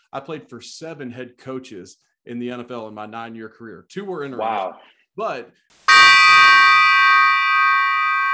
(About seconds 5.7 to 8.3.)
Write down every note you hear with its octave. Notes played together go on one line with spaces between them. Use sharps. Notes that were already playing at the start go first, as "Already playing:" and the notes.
C#6 D#6 G6 A#6 B6 D7